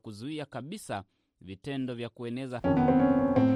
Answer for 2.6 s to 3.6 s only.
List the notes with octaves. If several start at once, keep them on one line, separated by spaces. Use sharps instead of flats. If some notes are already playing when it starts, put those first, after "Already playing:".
F2 C3 D#3 C#4
B3
C4
C#4
C#4
A2 C4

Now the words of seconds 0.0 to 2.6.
kuzuia kabisa vitendo vya kueneza